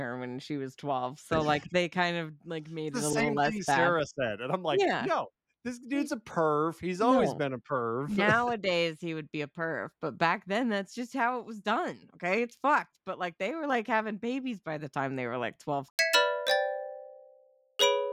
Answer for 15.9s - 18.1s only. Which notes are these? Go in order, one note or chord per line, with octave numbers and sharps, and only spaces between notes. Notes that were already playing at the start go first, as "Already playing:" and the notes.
E5 G#6 B6 C#7 E7
B4 D5 B5 F6 A6 E7
C5 D5 G5 A6
G#4 B4 C#5 B5 D7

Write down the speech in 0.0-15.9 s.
her when she was 12. So, like, they kind of like made The it a little less thing bad. Sarah said. And I'm like, Yeah. no, this dude's a perv. He's always No. been a perv. Nowadays, he would be a perv, but back then, that's just how it was done. Okay. It's fucked. But like, they were like having babies by the time they were like 12,